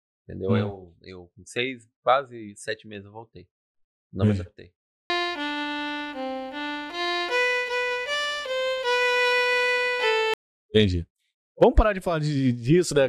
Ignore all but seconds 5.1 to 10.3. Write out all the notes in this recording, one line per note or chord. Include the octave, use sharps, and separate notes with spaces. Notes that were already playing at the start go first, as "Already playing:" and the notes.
Already playing: F4
D4
C4
D4
F4
B4
B4
D5
C5
B4
A4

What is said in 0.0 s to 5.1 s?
Entendeu? Hum. Eu, eu, com seis, quase sete meses, eu voltei. Não me adaptei.